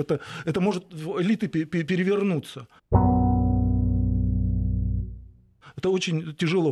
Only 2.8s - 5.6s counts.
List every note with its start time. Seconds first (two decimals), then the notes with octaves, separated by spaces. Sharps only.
2.92 A#1 F#2 F#3 B3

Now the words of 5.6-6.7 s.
Это очень тяжело.